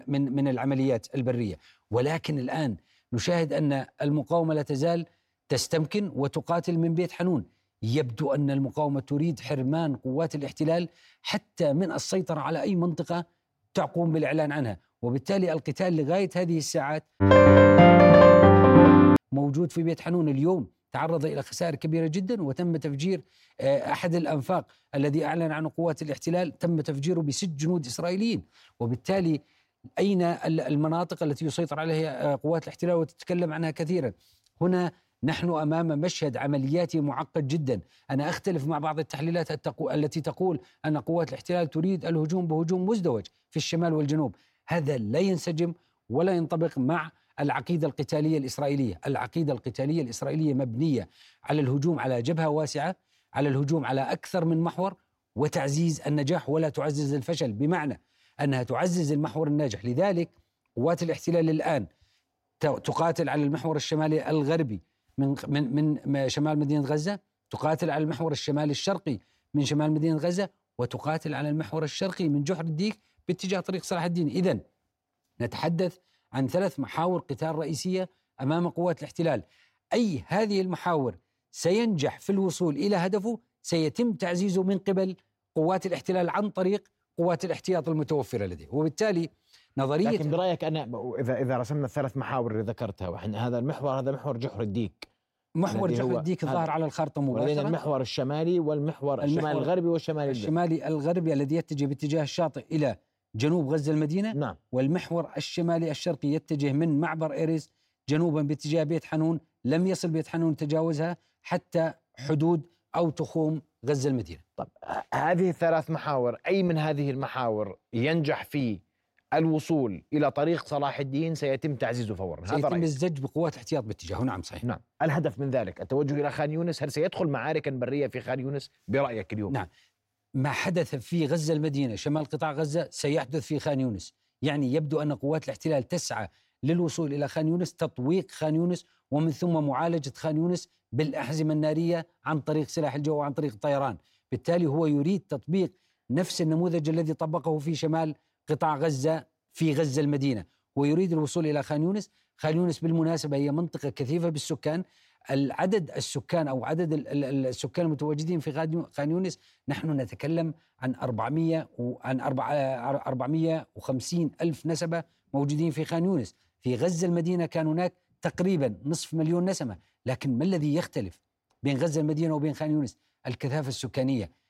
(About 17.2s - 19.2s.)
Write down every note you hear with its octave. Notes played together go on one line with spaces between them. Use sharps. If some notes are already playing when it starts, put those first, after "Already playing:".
Already playing: G2
C5
D5
G2
C5
F3 F5
D5
F3 D5
C5
G2 G4
C4
F3 D4
C4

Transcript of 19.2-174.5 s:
موجود في بيت حنون اليوم تعرض إلى خسائر كبيرة جدا وتم تفجير آه، أحد الأنفاق الذي أعلن عنه قوات الاحتلال تم تفجيره بست جنود إسرائيليين. وبالتالي أين المناطق التي يسيطر عليها آه، قوات الاحتلال؟ وتتكلم عنها كثيرا. هنا نحن أمام مشهد عملياتي معقد جدا، أنا أختلف مع بعض التحليلات التي تقول أن قوات الاحتلال تريد الهجوم بهجوم مزدوج في الشمال والجنوب، هذا لا ينسجم ولا ينطبق مع العقيدة القتالية الإسرائيلية العقيدة القتالية الإسرائيلية مبنية على الهجوم على جبهة واسعة على الهجوم على أكثر من محور وتعزيز النجاح ولا تعزز الفشل بمعنى أنها تعزز المحور الناجح. لذلك قوات الاحتلال الآن تقاتل على المحور الشمالي الغربي من من من شمال مدينة غزة تقاتل على المحور الشمالي الشرقي من شمال مدينة غزة وتقاتل على المحور الشرقي من جحر الديك باتجاه طريق صلاح الدين. إذا نتحدث عن ثلاث محاور قتال رئيسية أمام قوات الاحتلال. أي هذه المحاور سينجح في الوصول إلى هدفه سيتم تعزيزه من قبل قوات الاحتلال عن طريق قوات الاحتياط المتوفرة لديه. وبالتالي نظرية لكن برأيك أنا إذا إذا رسمنا الثلاث محاور اللي ذكرتها وإحنا هذا المحور هذا محور جحر الديك. محور جحر الديك الظاهر على الخارطه مباشرة. المحور الشمالي والمحور الشمالي الغربي والشمالي الشمالي الغربي الذي يتجه باتجاه الشاطئ إلى جنوب غزة المدينة نعم. والمحور الشمالي الشرقي يتجه من معبر إيريز جنوبا باتجاه بيت حنون لم يصل بيت حنون تجاوزها حتى حدود أو تخوم غزة المدينة. طب هذه الثلاث محاور أي من هذه المحاور ينجح في الوصول إلى طريق صلاح الدين؟ سيتم تعزيزه فورا. سيتم الزج بقوات احتياط باتجاهه. نعم صحيح. نعم. الهدف من ذلك التوجه إلى خان يونس. هل سيدخل معاركا برية في خان يونس؟ برأيك اليوم. نعم. ما حدث في غزة المدينة شمال قطاع غزة سيحدث في خان يونس. يعني يبدو أن قوات الاحتلال تسعى للوصول إلى خان يونس تطويق خان يونس ومن ثم معالجة خان يونس بالأحزمة النارية عن طريق سلاح الجو وعن طريق الطيران بالتالي هو يريد تطبيق نفس النموذج الذي طبقه في شمال قطاع غزة في غزة المدينة. ويريد الوصول إلى خان يونس. خان يونس بالمناسبة هي منطقة كثيفة بالسكان. العدد السكان أو عدد السكان المتواجدين في خان يونس نحن نتكلم عن 400 وعن 450 ألف نسمة موجودين في خان يونس. في غزة المدينة كان هناك تقريبا نصف مليون نسمة لكن ما الذي يختلف بين غزة المدينة وبين خان يونس؟ الكثافة السكانية.